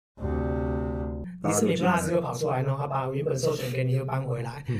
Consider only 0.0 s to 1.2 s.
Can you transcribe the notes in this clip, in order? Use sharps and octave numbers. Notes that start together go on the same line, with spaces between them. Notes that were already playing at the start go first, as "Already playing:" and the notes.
D2 C3